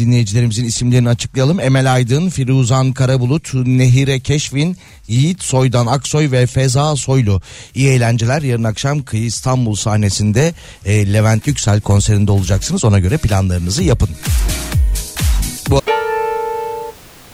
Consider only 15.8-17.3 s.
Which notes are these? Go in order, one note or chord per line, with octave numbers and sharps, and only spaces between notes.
A4 A#4 D5 A5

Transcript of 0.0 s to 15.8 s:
dinleyicilerimizin isimlerini açıklayalım. Emel Aydın, Firuzan Karabulut, Nehire Keşvin, Yiğit Soydan Aksoy ve Feza Soylu. İyi eğlenceler. Yarın akşam Kıyı İstanbul sahnesinde e, Levent Yüksel konserinde olacaksınız. Ona göre planlarınızı yapın. Bu